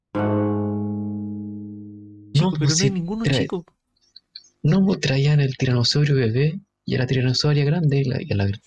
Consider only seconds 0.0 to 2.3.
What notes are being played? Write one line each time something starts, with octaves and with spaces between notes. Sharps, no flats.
G#2 G#3 A3 F#5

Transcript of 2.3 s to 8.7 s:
chico pues pero no hay ninguno chico No, pues, traían el tiranosaurio bebé y era tiranosauria grande y la, y la-